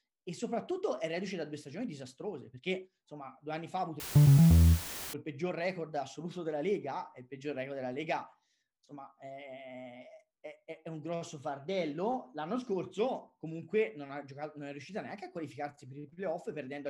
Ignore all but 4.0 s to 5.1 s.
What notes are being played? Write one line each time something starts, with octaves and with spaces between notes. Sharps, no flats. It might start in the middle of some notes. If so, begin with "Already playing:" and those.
D3
C#3
E3
E2